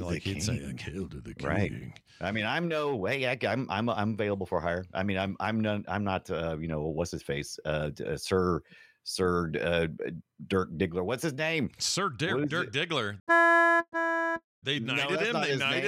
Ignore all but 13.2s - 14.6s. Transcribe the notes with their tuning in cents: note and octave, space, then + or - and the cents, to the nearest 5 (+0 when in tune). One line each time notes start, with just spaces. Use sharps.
E4 +40
E4 +10